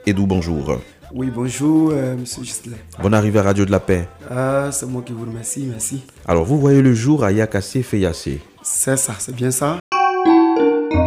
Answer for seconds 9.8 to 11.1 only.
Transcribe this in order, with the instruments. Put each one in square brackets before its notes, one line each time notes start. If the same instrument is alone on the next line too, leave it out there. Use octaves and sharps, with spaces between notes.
[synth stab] F#4 G5
[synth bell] E4 F#5 A5
D4 A#4
[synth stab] F2 D#4